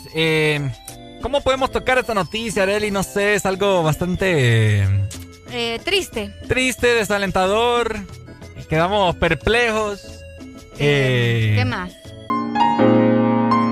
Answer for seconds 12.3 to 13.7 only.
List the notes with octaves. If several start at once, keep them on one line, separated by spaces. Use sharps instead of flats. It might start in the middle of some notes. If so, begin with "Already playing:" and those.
Already playing: A#2 G#3 D4 C6
G#5
A#5
A#2 G#3 C4 D#4
C6